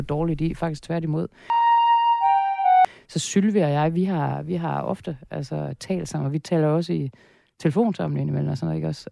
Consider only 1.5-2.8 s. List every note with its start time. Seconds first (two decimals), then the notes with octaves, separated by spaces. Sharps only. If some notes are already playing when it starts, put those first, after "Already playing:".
Already playing: A#5
2.21 G5
2.63 F#5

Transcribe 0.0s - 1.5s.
dårligt i, faktisk tværtimod.